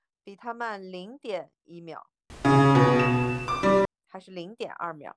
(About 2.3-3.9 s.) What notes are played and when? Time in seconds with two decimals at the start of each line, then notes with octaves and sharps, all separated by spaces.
2.45 C#3
2.75 B2
2.99 E7
3.48 D6
3.63 G3